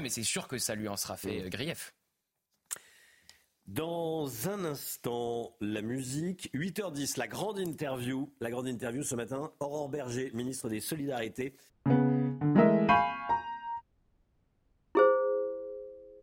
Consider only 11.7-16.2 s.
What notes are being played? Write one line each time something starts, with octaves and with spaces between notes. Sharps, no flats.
C#3 B3
D3
E3 G#3 A3 A#4 D#5 E5
F5 G#5 B5 C#6 G6 D#7
A#5
E4 G#4 C5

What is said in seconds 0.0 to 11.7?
faits, mais c'est sûr que ça lui en sera fait euh, grief. Dans un instant, la musique. 8h10, la grande interview. La grande interview ce matin. Aurore Berger, ministre des Solidarités